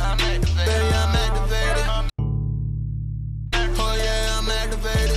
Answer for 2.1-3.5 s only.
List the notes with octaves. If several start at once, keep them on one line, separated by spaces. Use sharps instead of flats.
A#1 A2 D3